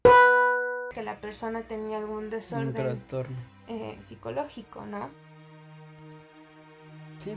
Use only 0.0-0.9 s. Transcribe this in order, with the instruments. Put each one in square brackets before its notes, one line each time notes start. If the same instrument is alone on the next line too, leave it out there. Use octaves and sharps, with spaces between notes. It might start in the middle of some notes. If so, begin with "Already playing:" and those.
[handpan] B4